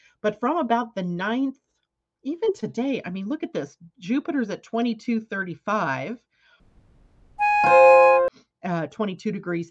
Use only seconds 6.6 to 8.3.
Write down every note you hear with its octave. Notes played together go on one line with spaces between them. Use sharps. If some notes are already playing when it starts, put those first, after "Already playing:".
G#5
F4 C5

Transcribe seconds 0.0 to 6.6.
But from about the 9th, even today, I mean, look at this Jupiter's at 2235,